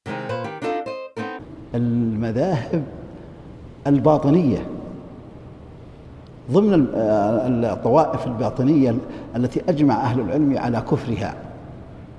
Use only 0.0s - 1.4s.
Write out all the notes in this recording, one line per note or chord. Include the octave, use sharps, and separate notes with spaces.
C3 D#3 G#3 C4 D#4
A#2 B4 C5
D#3 G4
D4 D#4 F4 A4 D#5
C5 D#5
B3 C4 D#4 A4 A#4